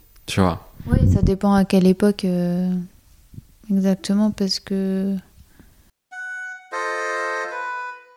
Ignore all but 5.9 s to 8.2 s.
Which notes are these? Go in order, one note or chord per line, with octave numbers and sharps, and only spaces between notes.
F#5
F4 A4 C5 D#5
B4